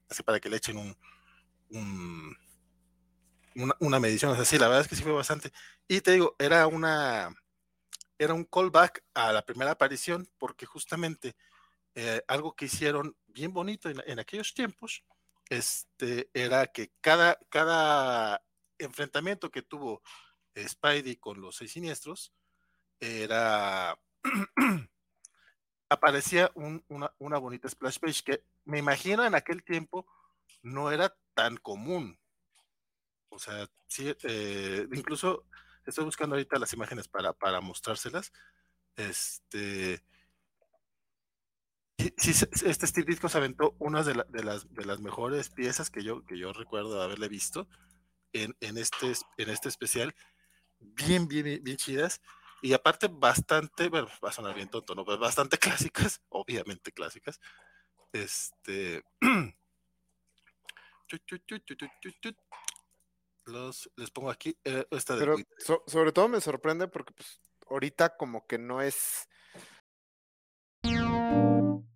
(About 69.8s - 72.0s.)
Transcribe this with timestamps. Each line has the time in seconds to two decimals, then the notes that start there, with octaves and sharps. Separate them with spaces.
70.84 G#1 E2 A#3
71.30 A#2 G3 B3 C#4 D4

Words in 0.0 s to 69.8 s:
Así para que le echen un, una, medición. así la verdad es que sí fue bastante. Y te digo, era una era un callback a la primera aparición porque justamente eh, algo que hicieron bien bonito en, en, aquellos tiempos este, era que cada, cada enfrentamiento que tuvo Spidey con los seis siniestros era aparecía una, bonita splash page que me imagino en aquel tiempo no era tan común. O sea, sí, eh, incluso estoy buscando ahorita las imágenes para, para mostrárselas. Este. este Steve Ditko se aventó una de, de, las, de las mejores piezas que yo, que yo recuerdo haberle visto en, este, en este especial, bien, bien, bien chidas. Y aparte bastante, bueno, va a sonar bien tonto, ¿no? bastante clásicas, obviamente clásicas. Este. Los, les pongo aquí eh, esta Pero sobre todo me sorprende porque pues ahorita como que no es,